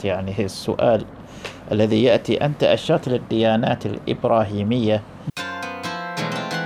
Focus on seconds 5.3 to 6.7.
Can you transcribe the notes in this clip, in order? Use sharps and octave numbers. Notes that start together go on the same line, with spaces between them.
F#2 F4 C5 A5
B3
F3 E4 C5
B2 E3 F#3 G#3 A3
C4 F4
E3 F#5 C6